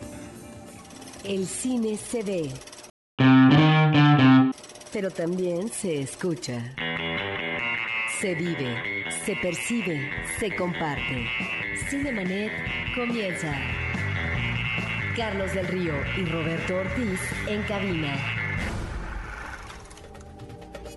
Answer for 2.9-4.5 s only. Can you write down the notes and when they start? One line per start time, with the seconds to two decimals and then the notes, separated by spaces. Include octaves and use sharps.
3.20 C3
3.51 D3
3.57 D#3
3.94 D3
4.19 C3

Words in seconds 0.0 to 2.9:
El cine se ve,